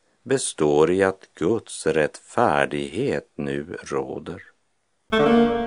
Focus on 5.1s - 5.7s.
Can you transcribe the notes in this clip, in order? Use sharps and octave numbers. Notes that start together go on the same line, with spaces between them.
A3
D3
A#3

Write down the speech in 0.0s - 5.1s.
består i att Guds rättfärdighet nu råder.